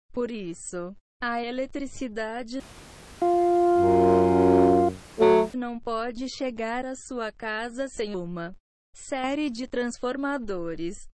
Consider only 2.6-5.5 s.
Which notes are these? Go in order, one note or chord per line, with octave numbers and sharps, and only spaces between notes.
F4
F#2
F#3 A3